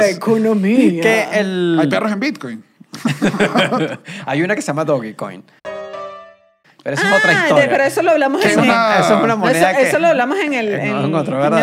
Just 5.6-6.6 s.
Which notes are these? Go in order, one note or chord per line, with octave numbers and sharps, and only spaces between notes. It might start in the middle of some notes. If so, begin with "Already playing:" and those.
G3 C#5 D#5
D5 E5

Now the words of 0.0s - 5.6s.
economía. Que el, Hay perros en Bitcoin. hay una que se llama Doggy Coin,